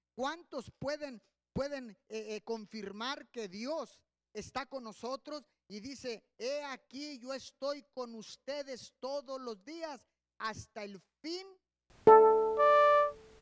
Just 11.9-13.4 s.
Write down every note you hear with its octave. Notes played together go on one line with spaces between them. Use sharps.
A4
D5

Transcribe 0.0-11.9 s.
¿Cuántos pueden, pueden eh, eh, confirmar que Dios está con nosotros y dice, he aquí yo estoy con ustedes todos los días hasta el fin